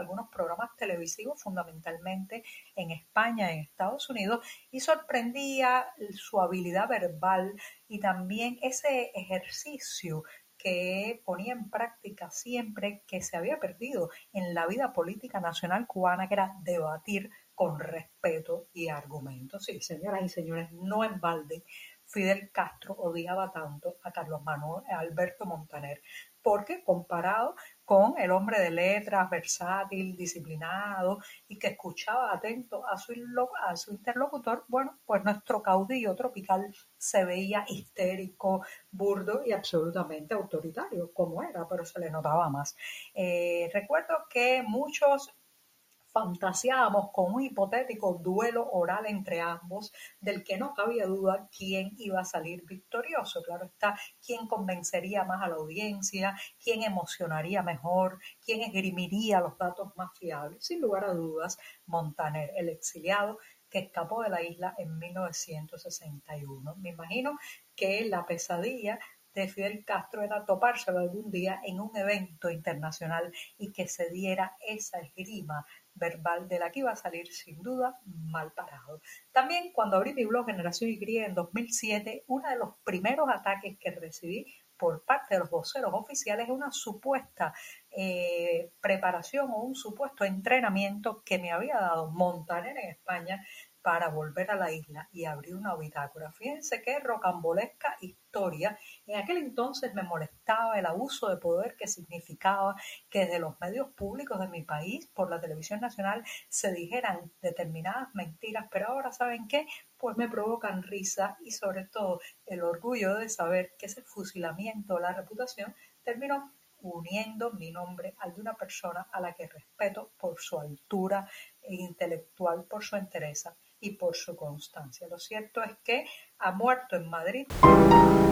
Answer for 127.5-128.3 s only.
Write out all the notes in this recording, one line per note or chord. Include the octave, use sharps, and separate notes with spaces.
C#2 C#3 E3 G3 C6
A#5